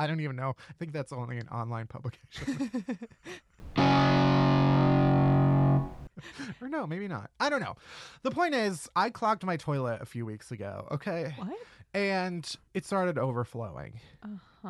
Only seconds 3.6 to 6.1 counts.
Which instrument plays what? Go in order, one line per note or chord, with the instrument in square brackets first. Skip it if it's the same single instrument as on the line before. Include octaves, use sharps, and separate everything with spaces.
[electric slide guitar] C#3 F#3 C#4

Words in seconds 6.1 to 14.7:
or no, maybe not. I don't know. The point is, I clogged my toilet a few weeks ago, okay? What? And it started overflowing. Uh-huh.